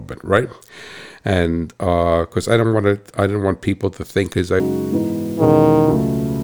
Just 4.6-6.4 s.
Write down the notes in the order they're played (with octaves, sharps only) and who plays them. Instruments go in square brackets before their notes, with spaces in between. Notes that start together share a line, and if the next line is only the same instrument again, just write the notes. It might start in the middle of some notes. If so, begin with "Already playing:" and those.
Already playing: [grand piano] F#2 C#3 G#3 D#4 F#4
G#2 E3 B3 D#4
[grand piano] E2 B2 G#3 C#4 G#4 [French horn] D#3
[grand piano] C#2 C#3 F#3 A3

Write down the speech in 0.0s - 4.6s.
bit, right? And because uh, I don't want to, I didn't want people to think as I